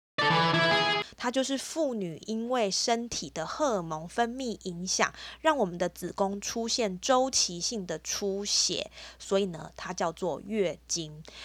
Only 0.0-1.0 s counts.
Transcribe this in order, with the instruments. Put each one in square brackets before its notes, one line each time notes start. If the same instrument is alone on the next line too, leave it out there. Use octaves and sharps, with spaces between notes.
[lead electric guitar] A4 D5
E3
E4
G#4